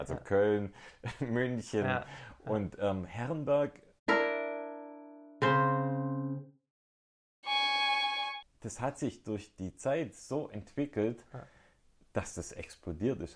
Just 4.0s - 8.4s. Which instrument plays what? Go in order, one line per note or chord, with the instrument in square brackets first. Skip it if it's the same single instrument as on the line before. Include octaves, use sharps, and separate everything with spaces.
[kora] D4 E4 A#4
C#3 C4 C5
[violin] G#5 C#6